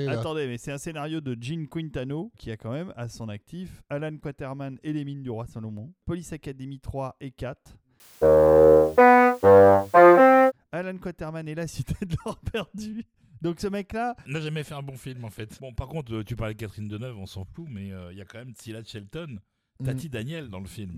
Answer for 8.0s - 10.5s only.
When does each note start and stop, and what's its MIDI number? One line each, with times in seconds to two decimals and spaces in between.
8.21 8.86 39
8.97 9.28 59
9.42 9.77 43
9.94 10.12 53
10.18 10.45 60